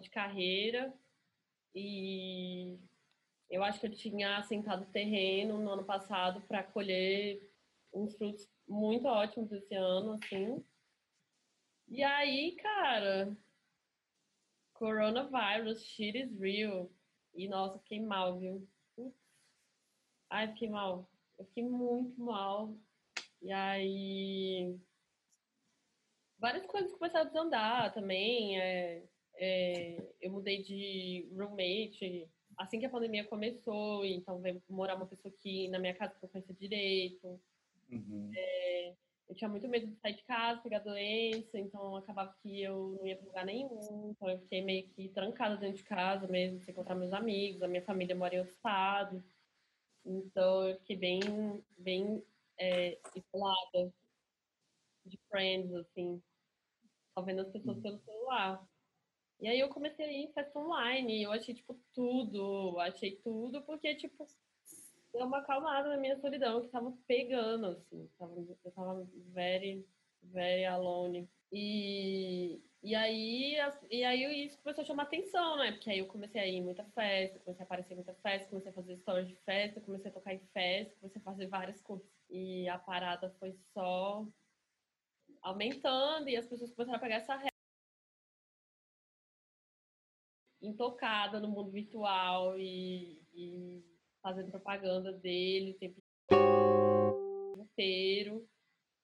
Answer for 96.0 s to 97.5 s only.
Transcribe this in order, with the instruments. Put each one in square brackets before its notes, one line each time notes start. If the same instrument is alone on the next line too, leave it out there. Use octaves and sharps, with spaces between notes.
[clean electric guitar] G#2 F#4 C#5 [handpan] G4 [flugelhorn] C5